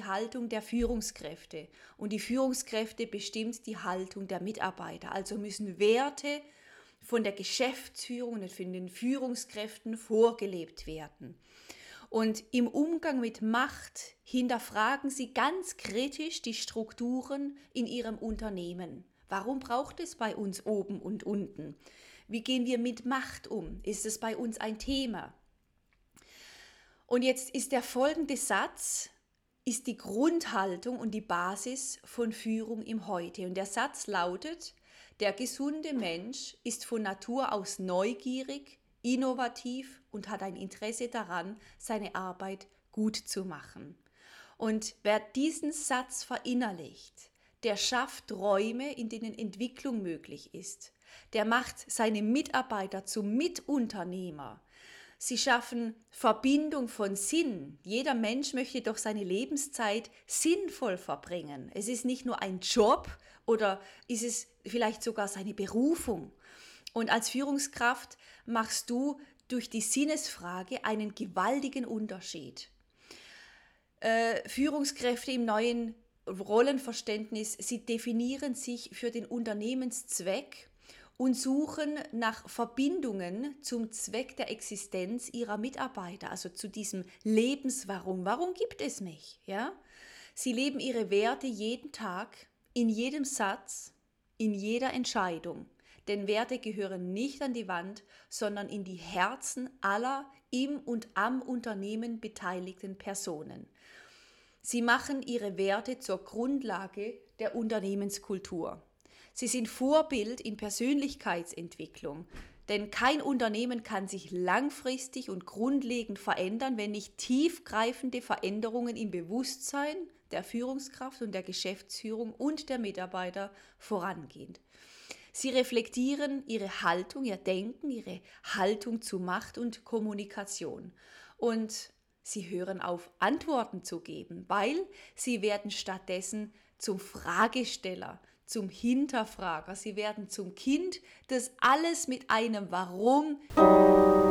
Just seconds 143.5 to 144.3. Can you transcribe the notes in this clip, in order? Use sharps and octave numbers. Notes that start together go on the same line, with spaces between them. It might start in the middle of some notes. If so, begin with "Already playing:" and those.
F#3 G3 D#4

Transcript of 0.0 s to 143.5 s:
Haltung der Führungskräfte und die Führungskräfte bestimmt die Haltung der Mitarbeiter. Also müssen Werte von der Geschäftsführung und von den Führungskräften vorgelebt werden. Und im Umgang mit Macht hinterfragen Sie ganz kritisch die Strukturen in Ihrem Unternehmen. Warum braucht es bei uns oben und unten? Wie gehen wir mit Macht um? Ist es bei uns ein Thema? Und jetzt ist der folgende Satz, ist die Grundhaltung und die Basis von Führung im Heute. Und der Satz lautet, der gesunde Mensch ist von Natur aus neugierig, innovativ und hat ein Interesse daran, seine Arbeit gut zu machen. Und wer diesen Satz verinnerlicht, der schafft Räume, in denen Entwicklung möglich ist. Der macht seine Mitarbeiter zu Mitunternehmer. Sie schaffen Verbindung von Sinn. Jeder Mensch möchte doch seine Lebenszeit sinnvoll verbringen. Es ist nicht nur ein Job oder ist es vielleicht sogar seine Berufung. Und als Führungskraft machst du durch die Sinnesfrage einen gewaltigen Unterschied. Äh, Führungskräfte im neuen Rollenverständnis, sie definieren sich für den Unternehmenszweck und suchen nach Verbindungen zum Zweck der Existenz ihrer Mitarbeiter, also zu diesem Lebenswarum. Warum gibt es mich? Ja? Sie leben ihre Werte jeden Tag, in jedem Satz, in jeder Entscheidung. Denn Werte gehören nicht an die Wand, sondern in die Herzen aller im und am Unternehmen beteiligten Personen. Sie machen ihre Werte zur Grundlage der Unternehmenskultur. Sie sind Vorbild in Persönlichkeitsentwicklung. Denn kein Unternehmen kann sich langfristig und grundlegend verändern, wenn nicht tiefgreifende Veränderungen im Bewusstsein der Führungskraft und der Geschäftsführung und der Mitarbeiter vorangehen. Sie reflektieren ihre Haltung, ihr Denken, ihre Haltung zu Macht und Kommunikation. Und sie hören auf, Antworten zu geben, weil sie werden stattdessen zum Fragesteller, zum Hinterfrager. Sie werden zum Kind, das alles mit einem Warum